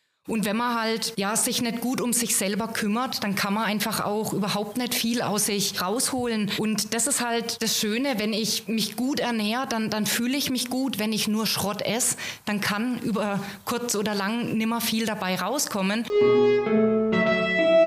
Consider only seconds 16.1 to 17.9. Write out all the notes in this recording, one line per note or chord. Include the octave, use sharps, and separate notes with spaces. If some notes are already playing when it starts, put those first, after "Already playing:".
Already playing: G#4
B2
A3
F#3 E5
E5
E4